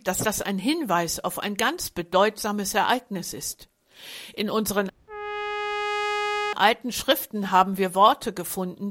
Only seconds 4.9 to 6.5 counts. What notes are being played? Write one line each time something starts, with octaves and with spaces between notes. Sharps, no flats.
G#4